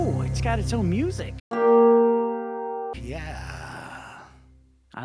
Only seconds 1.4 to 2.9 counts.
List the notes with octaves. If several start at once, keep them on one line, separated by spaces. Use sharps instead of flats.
A#3 G4